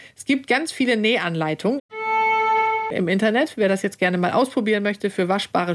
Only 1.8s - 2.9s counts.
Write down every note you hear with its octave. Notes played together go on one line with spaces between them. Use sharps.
A4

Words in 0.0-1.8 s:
Es gibt ganz viele Nähanleitungen